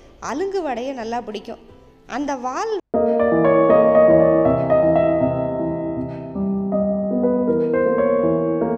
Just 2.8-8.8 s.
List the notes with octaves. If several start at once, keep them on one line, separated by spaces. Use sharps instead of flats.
A#3 D#5
D5
E3
C#5
A#3 D#5
D#5
E3 C#5
D5
C3 E5
D#5
E3
E5
C3
E3
C3
G3
G3 D#5
B3
B4
E3 A#4
C5
A#3
C#5
E3
A#3